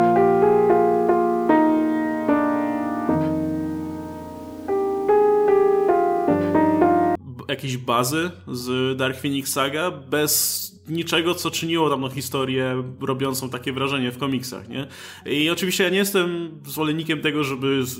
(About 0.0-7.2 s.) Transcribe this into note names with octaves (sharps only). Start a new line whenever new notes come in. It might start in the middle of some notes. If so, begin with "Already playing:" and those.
Already playing: A#2 F3 F4
G4
G#4
F4
F4
D#4
D4
F2 D#3 D#4
G4
G#4
G4
F4
G2 F3 D4
D#4
F4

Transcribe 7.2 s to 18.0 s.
jakiejś bazy z Dark Phoenix Saga bez niczego, co czyniło tam no, historię robiącą takie wrażenie w komiksach, nie? I oczywiście ja nie jestem zwolennikiem tego, żeby